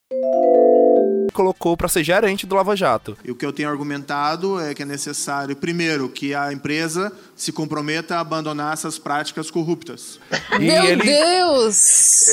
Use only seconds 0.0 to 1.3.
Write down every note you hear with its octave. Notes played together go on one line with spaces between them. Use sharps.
B3 C5
E5
D4 F4 F5
B4
B3 A4
D4 F4
A3 G4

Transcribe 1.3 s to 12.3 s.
colocou pra ser gerente do Lava Jato. E o que eu tenho argumentado é que é necessário, primeiro, que a empresa se comprometa a abandonar essas práticas corruptas. E Meu ele, Deus!